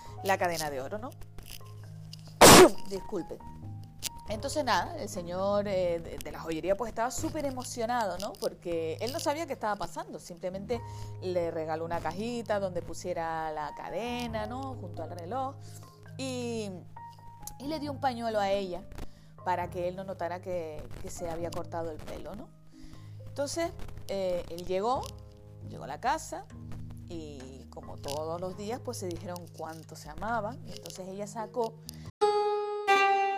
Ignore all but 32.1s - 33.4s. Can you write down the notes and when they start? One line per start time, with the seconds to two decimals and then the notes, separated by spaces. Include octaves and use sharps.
32.22 G#4
32.88 G4